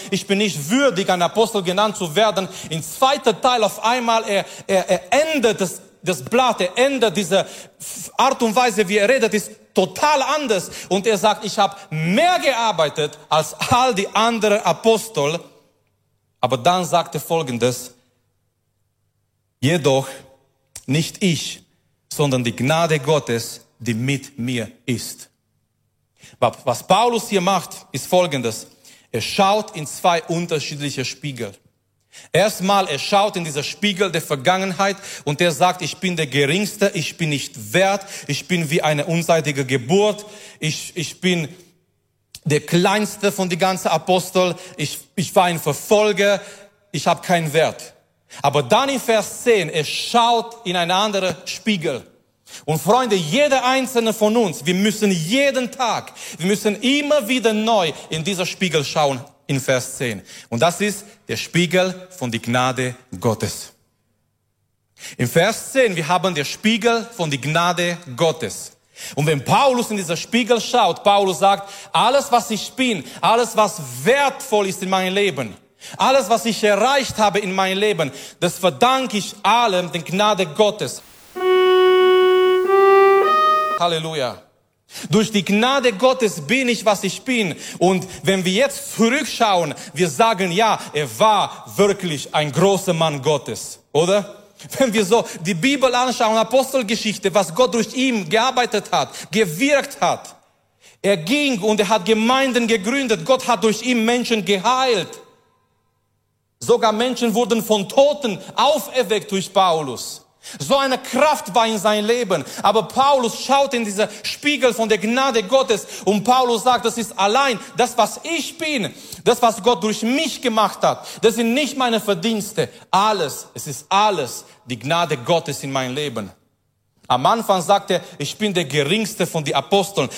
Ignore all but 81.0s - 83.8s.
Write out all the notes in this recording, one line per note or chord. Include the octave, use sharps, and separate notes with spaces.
F#4
G4
D#5